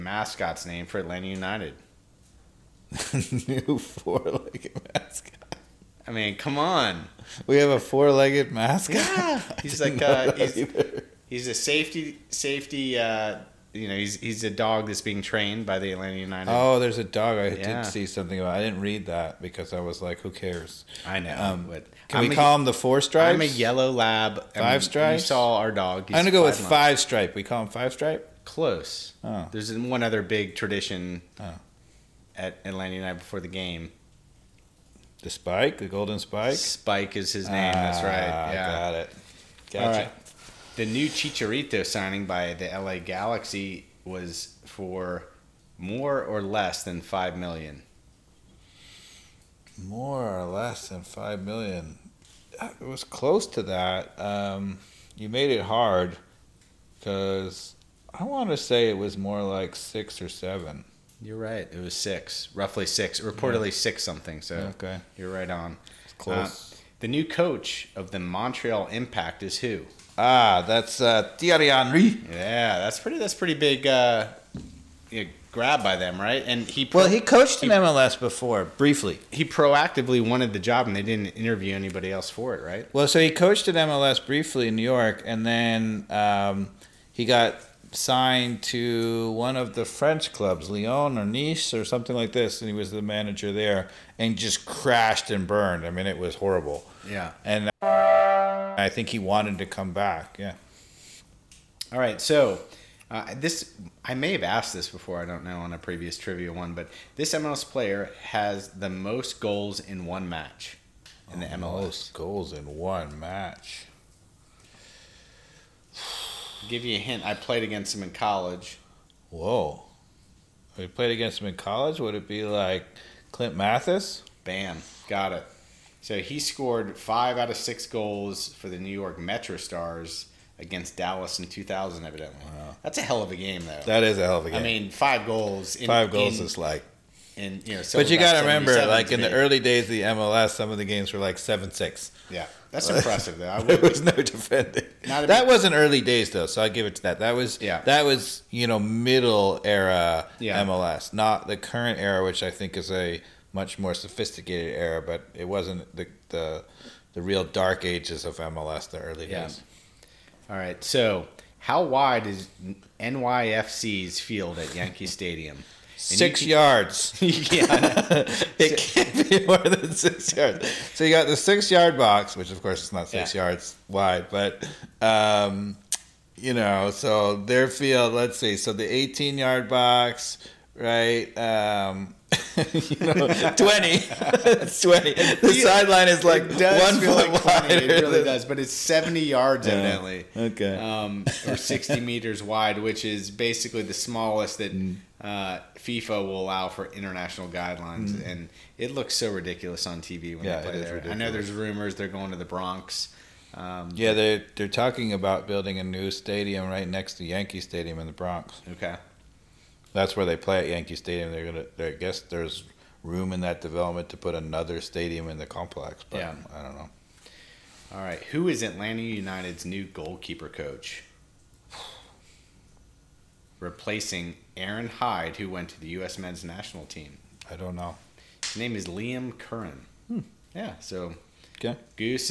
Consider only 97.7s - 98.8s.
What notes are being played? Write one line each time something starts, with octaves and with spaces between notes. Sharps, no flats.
G3 E5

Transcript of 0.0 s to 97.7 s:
mascot's name for Atlanta United? new four-legged mascot. I mean, come on. We have a four-legged mascot. Yeah, he's like uh, he's, he's a safety safety. Uh, you know, he's he's a dog that's being trained by the Atlanta United. Oh, there's a dog. I Yeah. did see something about. I didn't read that because I was like, "Who cares?" I know. Um, Can I'm we a- call him the four stripes? I'm a yellow lab. Five stripes? You saw our dog. He's I'm gonna go with months. five stripe. We call him five stripe. Close. Oh, There's one other big tradition Oh. at Atlanta United before the game. the spike, the golden spike. Spike is his name. That's right. Ah, Yeah. got it. Gotcha. All right. The new Chicharito signing by the LA Galaxy was for more or less than five million. More or less than five million. It was close to that. Um, you made it hard because I want to say it was more like six or seven. You're right. It was six, roughly six, reportedly six something. So Okay, you're right on. it's close. The new coach of the Montreal Impact is who? Ah, that's uh, Thierry Henry. Yeah, that's pretty. That's pretty big uh, you know, grab by them, right? And he pro- Well, he coached in MLS before, briefly. he proactively wanted the job, and they didn't interview anybody else for it, right? Well, so he coached at MLS briefly in New York, and then um, he got signed to one of the French clubs, Lyon or Nice or something like this, and he was the manager there, and just crashed and burned. I mean, it was horrible. Yeah. And